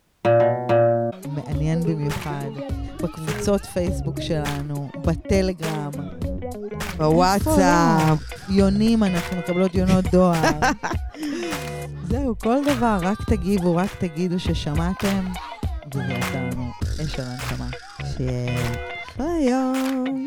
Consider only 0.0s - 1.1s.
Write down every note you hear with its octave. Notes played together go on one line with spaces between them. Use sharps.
A#2
B2
A#2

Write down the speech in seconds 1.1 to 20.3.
מעניין במיוחד. בקבוצות פייסבוק שלנו, בטלגרם. בוואטסאפ. יונים, אנחנו מקבלות יונות דואר. זהו, כל דבר, רק תגיבו, רק תגידו ששמעתם, וזה יעשה לנו אש על הנשמה. שיהיה ביום.